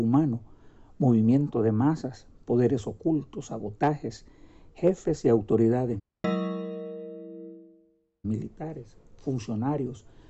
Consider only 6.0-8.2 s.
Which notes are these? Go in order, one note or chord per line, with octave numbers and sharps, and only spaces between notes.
F#3 G#3 E4 A#4 D#5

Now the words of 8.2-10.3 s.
militares, funcionarios,